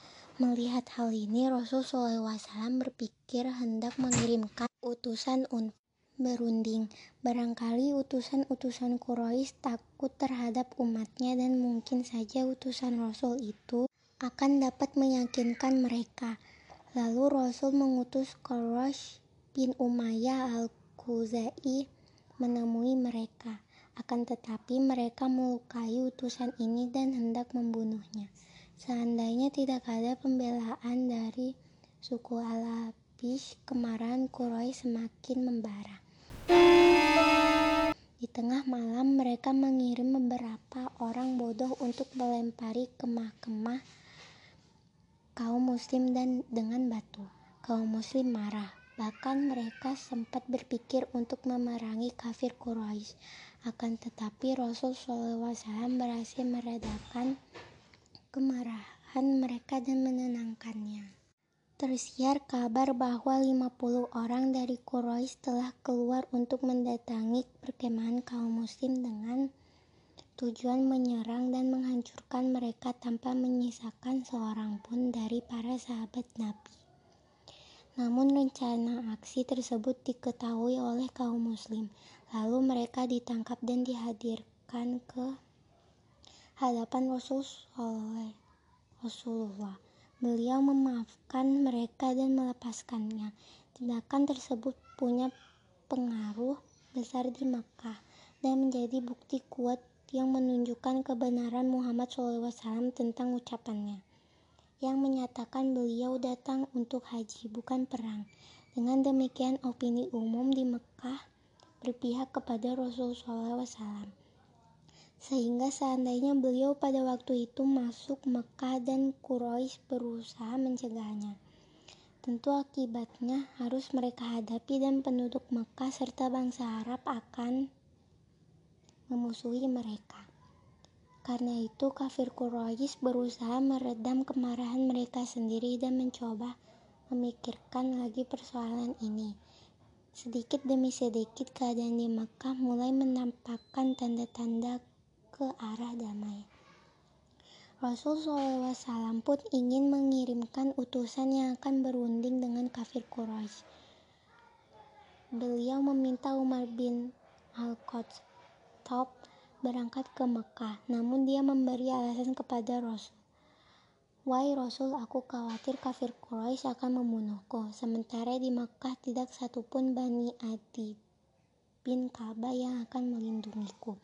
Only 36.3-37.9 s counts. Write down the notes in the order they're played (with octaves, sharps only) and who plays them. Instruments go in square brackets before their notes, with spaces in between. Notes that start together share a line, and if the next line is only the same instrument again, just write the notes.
[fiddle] D4 D#4 [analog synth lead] F4
[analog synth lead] E5